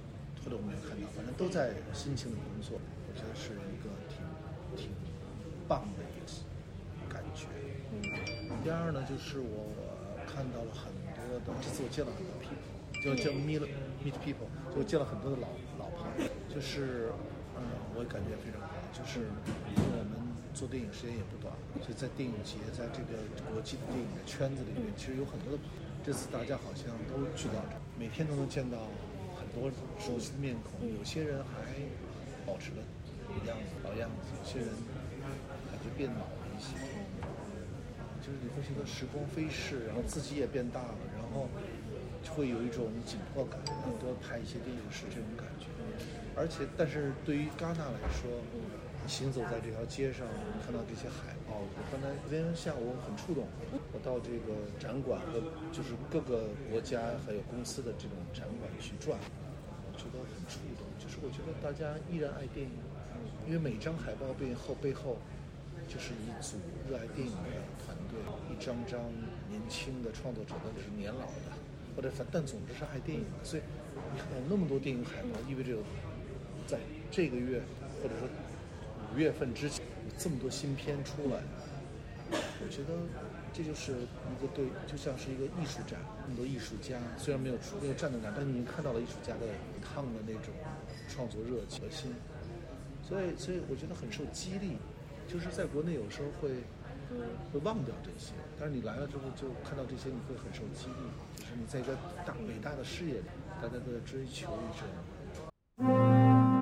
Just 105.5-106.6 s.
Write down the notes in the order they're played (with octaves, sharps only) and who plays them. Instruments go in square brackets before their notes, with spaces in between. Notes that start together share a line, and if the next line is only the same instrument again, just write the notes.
[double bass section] A#2 G3 C4